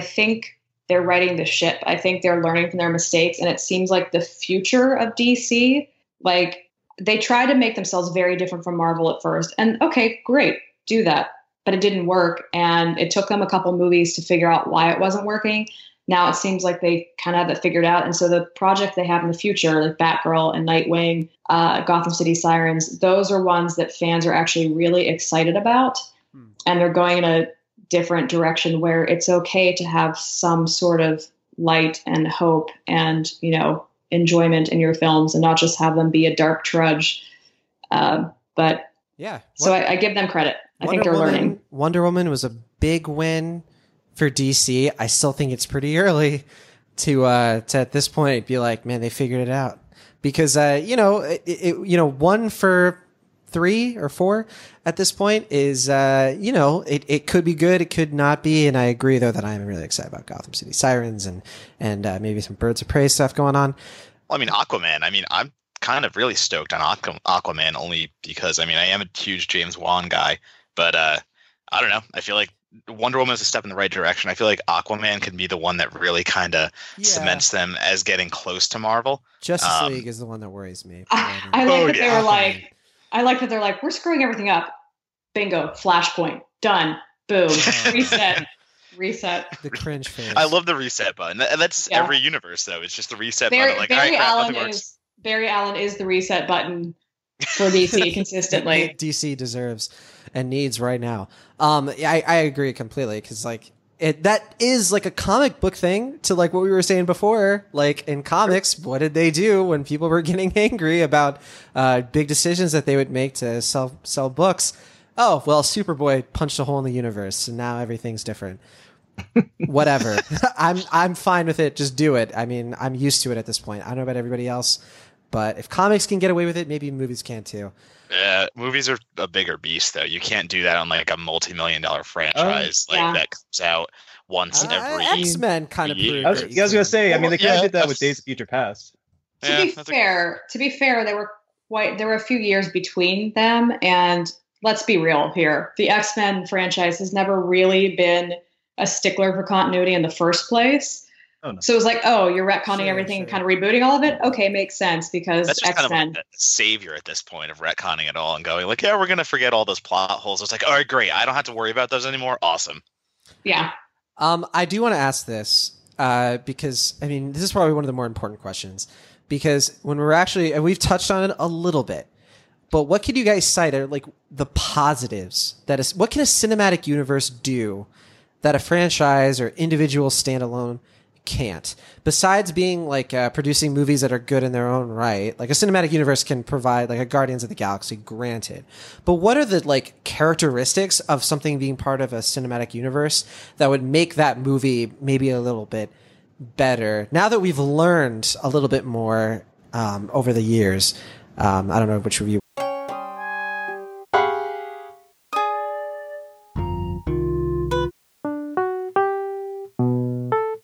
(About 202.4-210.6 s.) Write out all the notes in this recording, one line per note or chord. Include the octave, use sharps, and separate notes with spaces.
C#4 C#5 G5
G3 G5 C6 D#6
G#5
G4
G4 G#4 F5 F#5 B5 C#6
G#4 D5 D#6
G1 F2 F3 A#5
C2 D#3 F4
F4 B4
D4
F#4
G4
B2
A4